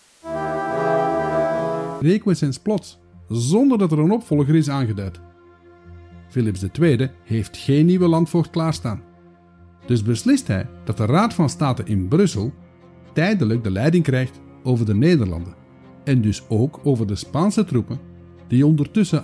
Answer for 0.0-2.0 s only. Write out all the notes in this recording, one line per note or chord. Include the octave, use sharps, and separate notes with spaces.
D#2 E4
G4
E4
G4
C#3 E3 E4
G4
E4
G4
D#2 E4
G4
E4
C#3 E3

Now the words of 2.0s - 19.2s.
Requesens plots, zonder dat er een opvolger is aangeduid. Philips II heeft geen nieuwe landvoogd klaarstaan. Dus beslist hij dat de Raad van State in Brussel tijdelijk de leiding krijgt over de Nederlanden en dus ook over de Spaanse troepen die ondertussen